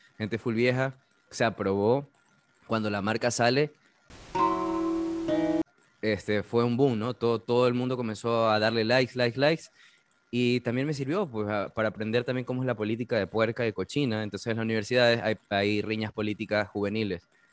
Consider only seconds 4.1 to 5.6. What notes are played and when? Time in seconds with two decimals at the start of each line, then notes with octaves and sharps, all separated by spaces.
4.35 F#3 E4 A#5 C6
5.28 E3 D#4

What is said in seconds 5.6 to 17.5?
este, fue un boom, ¿no? Todo, todo el mundo comenzó a darle likes, likes, likes. Y también me sirvió pues, para aprender también cómo es la política de puerca y cochina. Entonces en las universidades hay, hay riñas políticas juveniles